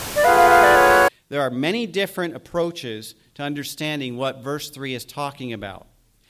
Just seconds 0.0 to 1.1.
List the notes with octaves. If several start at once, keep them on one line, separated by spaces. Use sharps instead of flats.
D5
A3 F4 G#4 B4 F5 F#5
F5
F5
D5
C#5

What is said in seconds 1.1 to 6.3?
There are many different approaches to understanding what verse 3 is talking about.